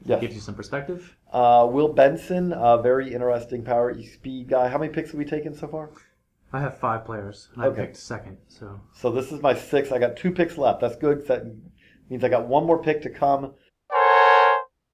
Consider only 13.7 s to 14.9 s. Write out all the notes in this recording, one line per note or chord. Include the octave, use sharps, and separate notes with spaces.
A4 A#4 C5 C#5 F#5 G#5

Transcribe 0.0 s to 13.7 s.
Yes. Gives you some perspective. Uh, Will Benson, a very interesting power speed guy. How many picks have we taken so far? I have five players, and I picked second. So So this is my sixth. I got two picks left. That's good. That means I got one more pick to come.